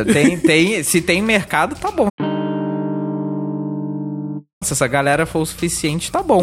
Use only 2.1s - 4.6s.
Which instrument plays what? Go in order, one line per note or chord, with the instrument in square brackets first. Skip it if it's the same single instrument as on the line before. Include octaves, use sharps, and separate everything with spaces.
[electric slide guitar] D3 G3 D#4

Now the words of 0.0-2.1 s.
Tem, tem, se tem mercado, tá bom.